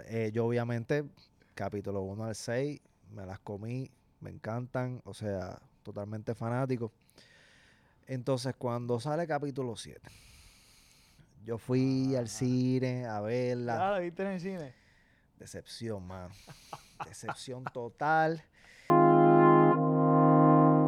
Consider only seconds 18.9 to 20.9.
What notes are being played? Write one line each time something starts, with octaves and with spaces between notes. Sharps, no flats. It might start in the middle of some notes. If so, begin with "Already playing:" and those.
Already playing: D#3 G#3 C4 F4
D#3 C4 F4